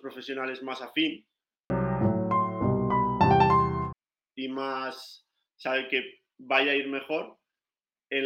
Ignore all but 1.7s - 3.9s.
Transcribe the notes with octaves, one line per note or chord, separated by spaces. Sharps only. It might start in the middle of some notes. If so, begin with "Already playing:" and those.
Already playing: C2 C3 F#3
A2 F#3
C6
C2 B2 G3
B5
E2 C3 G3 A5
G5
A5
C6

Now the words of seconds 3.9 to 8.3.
y más sabe que vaya a ir mejor. En